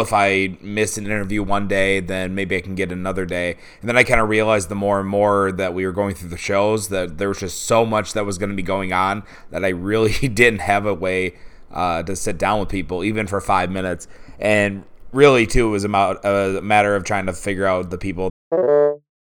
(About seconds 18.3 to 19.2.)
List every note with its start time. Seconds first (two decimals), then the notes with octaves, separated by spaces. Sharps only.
18.51 E3
18.57 F#3
18.62 B2
18.67 D3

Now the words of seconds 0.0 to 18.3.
if I miss an interview one day, then maybe I can get another day. And then I kind of realized the more and more that we were going through the shows that there was just so much that was going to be going on that I really didn't have a way uh, to sit down with people, even for five minutes. And really, too, it was about a matter of trying to figure out the people